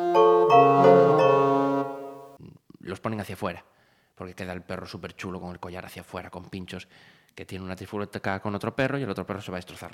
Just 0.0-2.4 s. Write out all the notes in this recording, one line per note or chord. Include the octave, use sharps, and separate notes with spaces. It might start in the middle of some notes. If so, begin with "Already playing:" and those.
Already playing: F3
A4 C#5 A5 C#6
D#3
C#3 A#4 F5 A#5 C#6
F#3
C#4 A4 C5 D#5 F#5
F3
D#3
C#3 C5 D#5 A#5 C#6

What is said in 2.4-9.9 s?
los ponen hacia afuera, porque queda el perro súper chulo con el collar hacia afuera, con pinchos, que tiene una trifulca con otro perro y el otro perro se va a destrozar